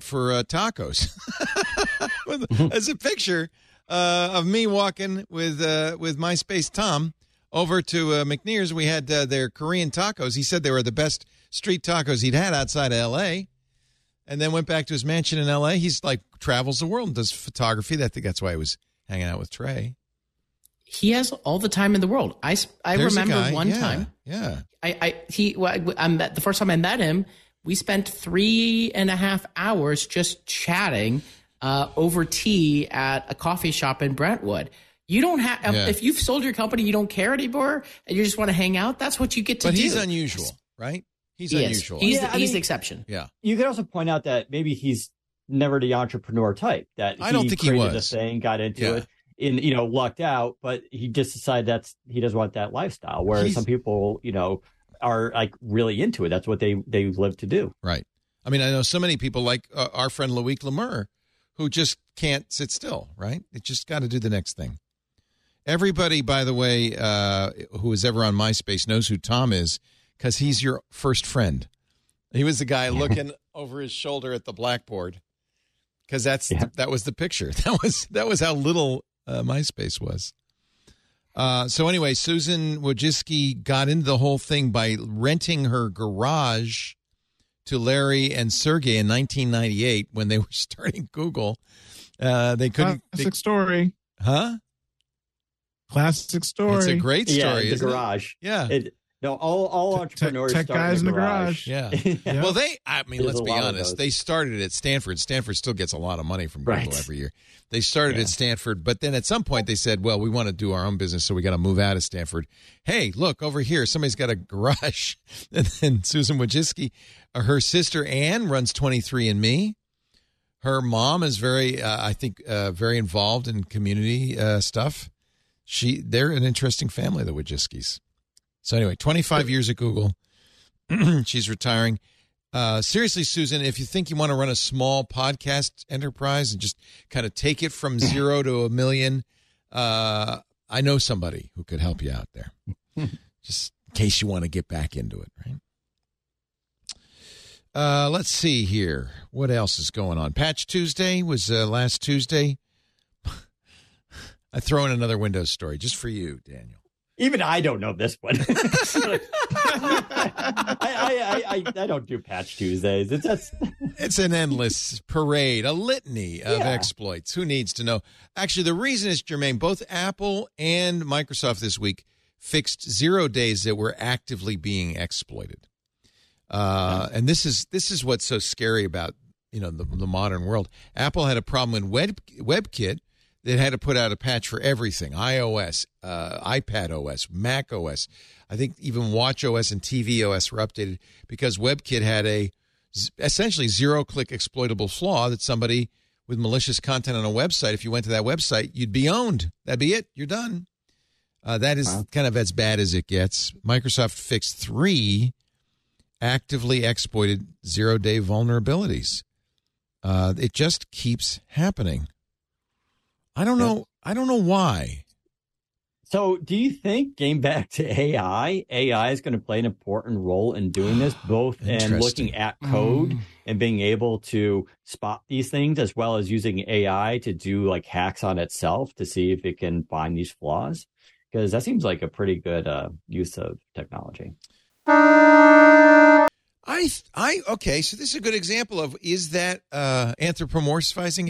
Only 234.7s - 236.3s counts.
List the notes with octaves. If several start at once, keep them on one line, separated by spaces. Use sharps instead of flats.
D4 D#4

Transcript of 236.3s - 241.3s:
I, I, okay. So this is a good example of is that uh, anthropomorphizing